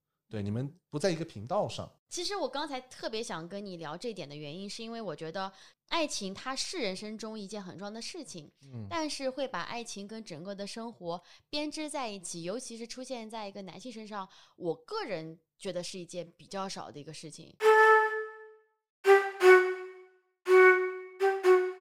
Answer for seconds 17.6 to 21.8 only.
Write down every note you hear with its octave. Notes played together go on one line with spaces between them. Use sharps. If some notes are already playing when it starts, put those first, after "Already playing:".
A4
G4
F#4
F#4
G4
F#4